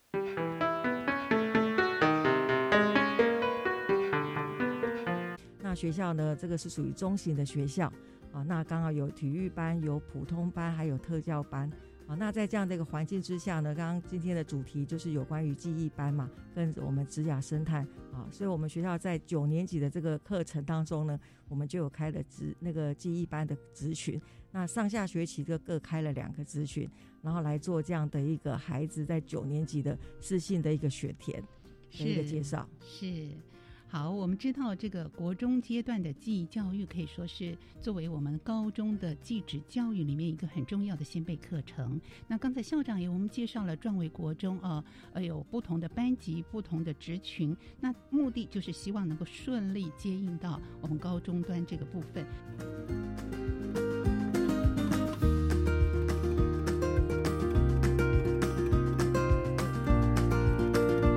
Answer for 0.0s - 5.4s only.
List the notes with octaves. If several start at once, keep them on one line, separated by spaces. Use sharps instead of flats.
G3
E3
E4
B3
C#4
A3
A3
F#4
D#3
C3
C3
G#3
C#4
A#3
B4
F#4
G3
D3
D3
B3
A#3
F3